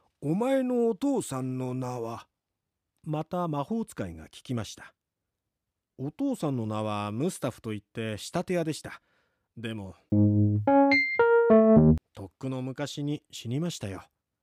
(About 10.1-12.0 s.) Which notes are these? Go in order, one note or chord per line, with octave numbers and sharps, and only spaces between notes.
G#2
C#4
C7
A#4
A3
D#2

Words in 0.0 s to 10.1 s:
お前のお父さんの名は？また魔法使いが聞きました。お父さんの名はムスタフといって仕立て屋でした。でも、